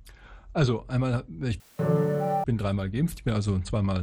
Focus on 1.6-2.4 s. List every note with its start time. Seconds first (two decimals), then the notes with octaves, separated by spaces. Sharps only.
1.79 D3 F#3 D5
2.20 G5